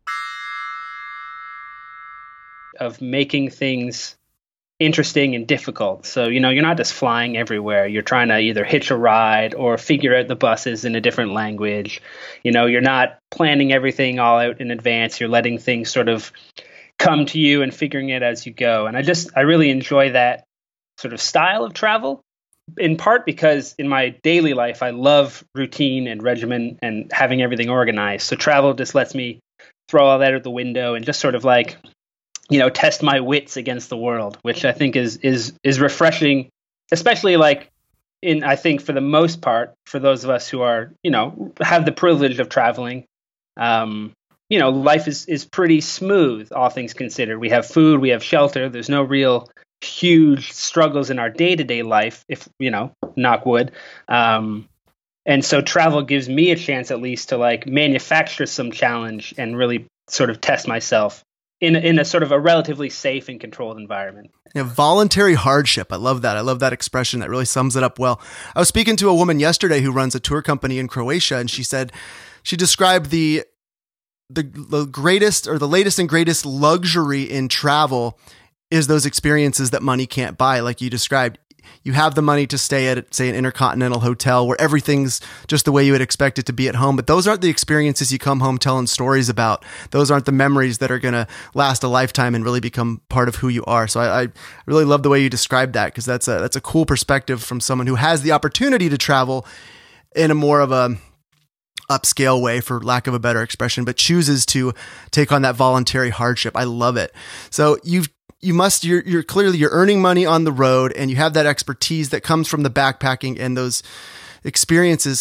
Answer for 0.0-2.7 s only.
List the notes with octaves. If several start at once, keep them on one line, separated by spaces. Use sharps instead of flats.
D6 E6 F#6 G#6 A#6 C7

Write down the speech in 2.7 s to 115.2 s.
of making things interesting and difficult. So, you know, you're not just flying everywhere. You're trying to either hitch a ride or figure out the buses in a different language. You know, you're not planning everything all out in advance. You're letting things sort of come to you and figuring it as you go. And I just, I really enjoy that sort of style of travel. In part because in my daily life, I love routine and regimen and having everything organized. So travel just lets me throw all that out the window and just sort of like you know test my wits against the world which i think is is is refreshing especially like in i think for the most part for those of us who are you know have the privilege of traveling um you know, life is is pretty smooth, all things considered. We have food, we have shelter. There's no real huge struggles in our day to day life, if you know, knock wood. Um, and so travel gives me a chance at least to like manufacture some challenge and really sort of test myself in in a sort of a relatively safe and controlled environment. Yeah, voluntary hardship. I love that. I love that expression. That really sums it up well. I was speaking to a woman yesterday who runs a tour company in Croatia, and she said she described the the, the greatest or the latest and greatest luxury in travel is those experiences that money can't buy, like you described you have the money to stay at, say, an intercontinental hotel where everything's just the way you would expect it to be at home. But those aren't the experiences you come home telling stories about. Those aren't the memories that are going to last a lifetime and really become part of who you are. So I, I really love the way you described that because that's a that's a cool perspective from someone who has the opportunity to travel in a more of a upscale way for lack of a better expression but chooses to take on that voluntary hardship i love it so you've you must you're you're clearly you're earning money on the road and you have that expertise that comes from the backpacking and those experiences.